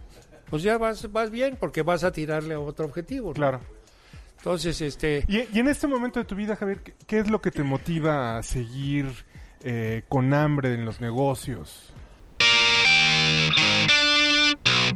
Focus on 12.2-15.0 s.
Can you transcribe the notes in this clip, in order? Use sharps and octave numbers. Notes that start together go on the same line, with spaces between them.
A#4 D5
D#2 G5
G#2 D#3
D4
B1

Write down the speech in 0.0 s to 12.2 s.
pues ya vas, vas bien, porque vas a tirarle a otro objetivo. ¿no? Claro. Entonces, este... Y, y en este momento de tu vida, Javier, ¿qué, qué es lo que te motiva a seguir eh, con hambre en los negocios?